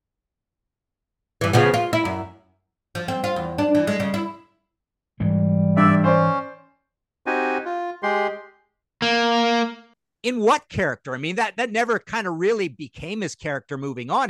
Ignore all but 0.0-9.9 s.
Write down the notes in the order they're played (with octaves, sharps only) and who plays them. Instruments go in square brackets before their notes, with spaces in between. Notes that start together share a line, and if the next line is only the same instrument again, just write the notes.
[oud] G2 E3
C#3 F3 B3
F4
E4
F#2
F3
C4
F4
E2
D4
E3
G#3
C#3
E4
[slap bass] G#2 E3 G#3 [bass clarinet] G3
[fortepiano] G2 E6 [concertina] D5 E5
[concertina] C#4 [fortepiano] C5 D5
[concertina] C4 D#4 F#4 G4 G#5
F4
G#3 G4 C6
[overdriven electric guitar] A#3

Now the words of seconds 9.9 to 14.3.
in what character? I mean, that that never kind of really became his character moving on.